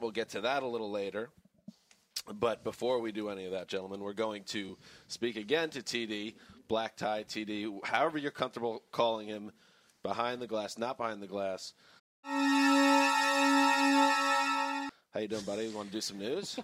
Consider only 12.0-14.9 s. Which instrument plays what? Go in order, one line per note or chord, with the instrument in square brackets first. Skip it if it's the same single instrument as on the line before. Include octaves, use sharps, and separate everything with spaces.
[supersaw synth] C#4 A5 A#5 E6 A#6 D#7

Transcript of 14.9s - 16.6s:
How you doing, buddy? You want to do some news?